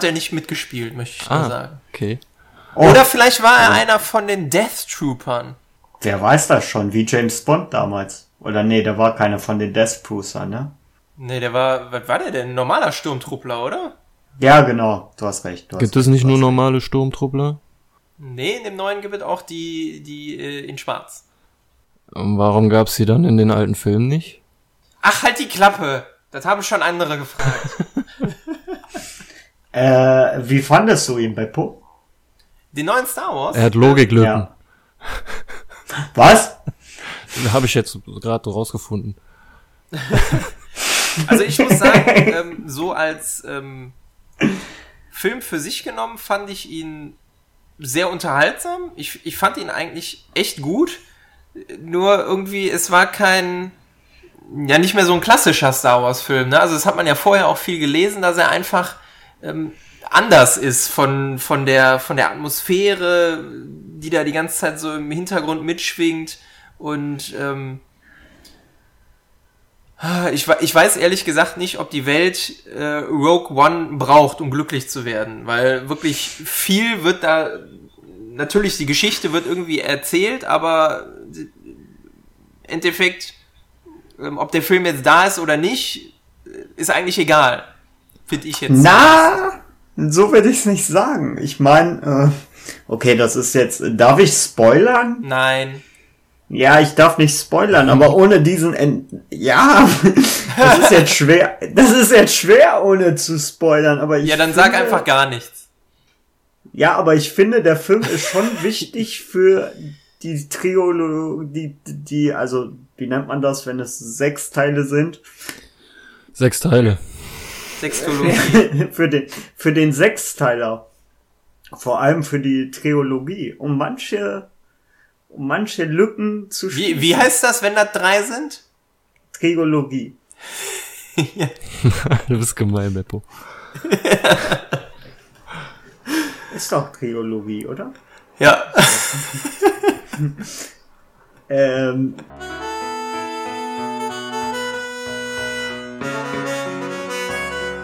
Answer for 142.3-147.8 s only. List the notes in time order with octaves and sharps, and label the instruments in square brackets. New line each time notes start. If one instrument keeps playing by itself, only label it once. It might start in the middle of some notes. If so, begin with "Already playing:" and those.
Already playing: [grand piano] C#2
[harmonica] F#4
[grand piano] E4
[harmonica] A4
[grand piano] B3
E4
B3
B2
[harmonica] A4
[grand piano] B2 [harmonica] F#4
[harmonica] A4
[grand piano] B1
[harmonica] B4
[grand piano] B3 [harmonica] B4
[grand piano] B1
B1
B2
[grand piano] C#3 [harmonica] C#4
[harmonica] A3
B3
[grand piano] C#3
[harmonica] C#4
[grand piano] F#3
[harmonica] B3
C#4
[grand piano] F#3
[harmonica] B3
[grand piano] C#2 [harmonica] C#5
[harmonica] B4
[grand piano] F#3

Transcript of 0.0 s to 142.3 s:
er nicht mitgespielt, möchte ich ah, nur sagen. Okay. Oh. Oder vielleicht war er oh. einer von den Death Troopern. Wer weiß das schon, wie James Bond damals. Oder nee, der war keiner von den Death Troopers, ne? Nee, der war, was war der denn? Normaler Sturmtruppler, oder? Ja, genau, du hast recht. Du gibt hast es nicht nur normale Sturmtruppler? Nee, in dem neuen gibt es auch die, die äh, in schwarz. Und warum gab's sie dann in den alten Filmen nicht? Ach, halt die Klappe. Das haben schon andere gefragt. äh, wie fandest du ihn bei Po? Den neuen Star Wars? Er hat Logiklücken. Ja. Was? Habe ich jetzt gerade rausgefunden. also ich muss sagen, ähm, so als ähm, Film für sich genommen fand ich ihn sehr unterhaltsam. Ich, ich fand ihn eigentlich echt gut. Nur irgendwie, es war kein ja nicht mehr so ein klassischer Star Wars Film. Ne? Also das hat man ja vorher auch viel gelesen, dass er einfach ähm, anders ist von von der von der Atmosphäre, die da die ganze Zeit so im Hintergrund mitschwingt und ähm, ich, ich weiß ehrlich gesagt nicht, ob die Welt äh, Rogue One braucht, um glücklich zu werden, weil wirklich viel wird da natürlich die Geschichte wird irgendwie erzählt, aber im Endeffekt, ob der Film jetzt da ist oder nicht, ist eigentlich egal. Finde ich jetzt. Na, so würde ich es nicht sagen. Ich meine, äh, okay, das ist jetzt. Darf ich spoilern? Nein. Ja, ich darf nicht spoilern, aber ohne diesen End ja, das ist jetzt schwer. Das ist jetzt schwer ohne zu spoilern, aber ich Ja, dann sag einfach gar nichts. Ja, aber ich finde, der Film ist schon wichtig für die Triologie, die, die, also, wie nennt man das, wenn es sechs Teile sind? Sechs Teile. Sextologie. für den, für den Sechsteiler. Vor allem für die Triologie. Um manche, um manche Lücken zu Wie, wie heißt das, wenn da drei sind? Triologie. du bist gemein, Beppo. Ist doch Triologie, oder? Ja. Ähm,